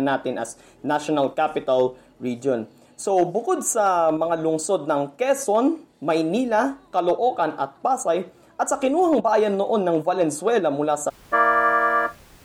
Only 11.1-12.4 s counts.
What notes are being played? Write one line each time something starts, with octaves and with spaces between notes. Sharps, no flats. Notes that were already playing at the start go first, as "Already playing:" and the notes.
A#3 E4 D5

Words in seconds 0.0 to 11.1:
natin as National Capital Region. So, bukod sa mga lungsod ng Quezon, Maynila, Caloocan at Pasay, at sa kinuhang bayan noon ng Valenzuela mula sa